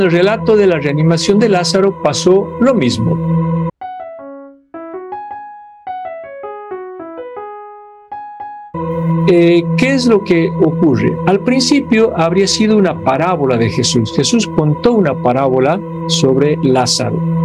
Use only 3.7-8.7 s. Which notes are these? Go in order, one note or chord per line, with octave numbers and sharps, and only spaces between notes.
F#5
E5
C#4
E4
F#4
G#5
G#5
F#5
E5
C#5
G#4
F#4
E4
B4
G#4
G#5
G#5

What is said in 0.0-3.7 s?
el relato de la reanimación de Lázaro pasó lo mismo.